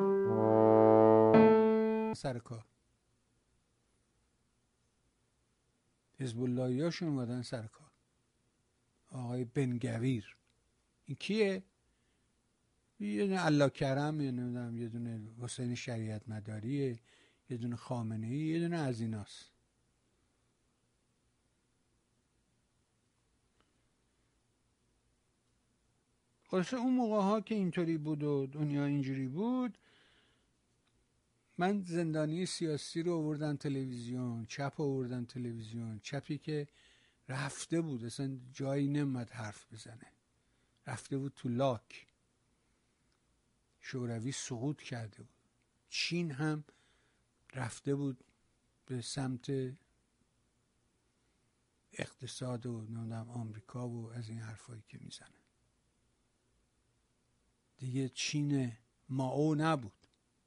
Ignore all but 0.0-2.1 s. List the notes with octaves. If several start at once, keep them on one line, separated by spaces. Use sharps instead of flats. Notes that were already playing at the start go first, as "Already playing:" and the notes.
Already playing: G3
A2
A3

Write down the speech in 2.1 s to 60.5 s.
سر کار. حزب اللهیاشون اومدن سر کار. آقای بنگویر این کیه؟ یه دونه الله کرم یه نمی‌دونم یه دونه حسین شریعت مداریه یه دونه خامنه ای یه دونه از ایناست. خلاصه اون موقع ها که اینطوری بود و دنیا اینجوری بود من زندانی سیاسی رو آوردن تلویزیون چپ آوردن تلویزیون چپی که رفته بود اصلا جایی نمد حرف بزنه. رفته بود تو لاک. شوروی سقوط کرده بود. چین هم رفته بود به سمت اقتصاد و نمی‌دونم آمریکا و از این حرفایی که می‌زنه. دیگه چین ماو نبود.